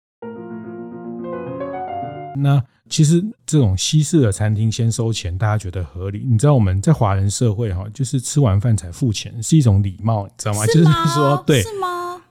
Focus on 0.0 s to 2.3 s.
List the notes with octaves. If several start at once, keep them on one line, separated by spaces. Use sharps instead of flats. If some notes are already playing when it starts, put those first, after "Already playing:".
A2 A#4
F3
A2
F3
A#2
F3
A#2
F3
C5
F#2 B4
C#3 C5
F#3 C#5
F#2 F#5
G2 F5
D3
F#3